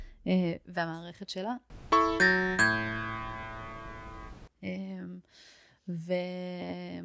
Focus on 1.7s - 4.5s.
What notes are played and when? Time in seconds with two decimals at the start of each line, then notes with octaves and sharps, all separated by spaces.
1.92 E4 A4 C#6
2.20 F#3 G6 A6 A#6
2.59 A2 G6 G#6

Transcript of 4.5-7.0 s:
אה, ו,